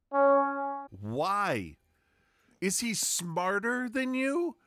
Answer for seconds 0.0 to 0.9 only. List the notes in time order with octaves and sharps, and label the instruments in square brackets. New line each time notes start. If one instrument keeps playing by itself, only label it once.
[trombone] C#4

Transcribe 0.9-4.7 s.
Why? Is he smarter than you?